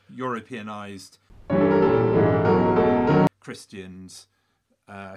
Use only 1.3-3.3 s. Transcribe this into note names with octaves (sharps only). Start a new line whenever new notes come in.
G2 E3 G3 C#5
A4
A#4
A#2 G3 A4
G#2 E3 G#3
B2 F#3 A#4
B2 G#3 A4
D#3 F#3 A#4